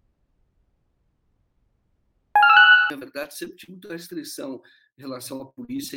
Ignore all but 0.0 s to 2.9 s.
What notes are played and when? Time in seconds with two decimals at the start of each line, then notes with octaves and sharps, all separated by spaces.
2.35 G#5
2.43 F6
2.50 E6
2.57 F#6